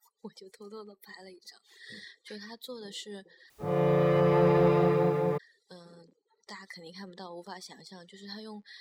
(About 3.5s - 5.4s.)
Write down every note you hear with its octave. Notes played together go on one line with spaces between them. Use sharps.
D3 F3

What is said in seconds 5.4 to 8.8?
嗯，大家肯定看不到，无法想象，就是他用